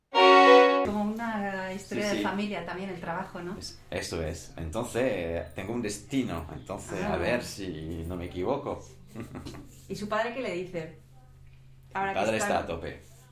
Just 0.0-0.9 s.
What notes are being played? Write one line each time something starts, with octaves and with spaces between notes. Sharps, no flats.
C#4 F#4 A#4
B4